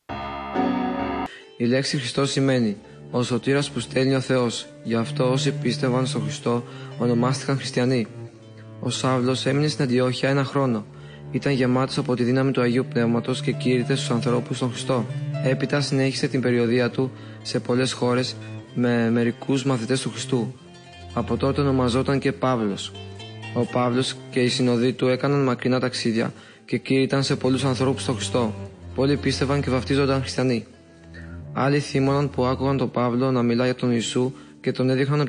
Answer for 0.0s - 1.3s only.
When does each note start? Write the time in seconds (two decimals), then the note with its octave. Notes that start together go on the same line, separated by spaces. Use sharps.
0.09 C#2
0.53 C#3 F#3 B3
0.99 C#2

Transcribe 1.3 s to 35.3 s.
Η λέξη Χριστός σημαίνει «Ο σωτήρας που στέλνει ο Θεός». Γι' αυτό όσοι πίστευαν στον Χριστό ονομάστηκαν χριστιανοί. Ο Σάβλος έμεινε στην Αντιόχεια ένα χρόνο. Ήταν γεμάτος από τη δύναμη του Αγίου Πνεύματος και κήρυτε στους ανθρώπους στον Χριστό. Έπειτα συνέχισε την περιοδία του σε πολλές χώρες με μερικούς μαθητές του Χριστού. Από τότε ονομαζόταν και Παύλος. Ο Παύλος και οι συνοδοί του έκαναν μακρινά ταξίδια και κήρυταν σε πολλούς ανθρώπους στον Χριστό. Πολλοί πίστευαν και βαφτίζονταν χριστιανοί. Άλλοι θύμωναν που άκουγαν τον Παύλο να μιλά για τον Ιησού και τον έδειχναν από